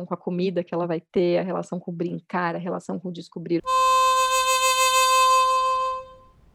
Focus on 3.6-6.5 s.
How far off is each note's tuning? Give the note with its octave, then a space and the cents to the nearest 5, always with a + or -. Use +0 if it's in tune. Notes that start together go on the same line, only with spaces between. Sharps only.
C5 -15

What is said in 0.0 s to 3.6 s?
com a comida que ela vai ter, a relação com brincar, a relação com descobrir,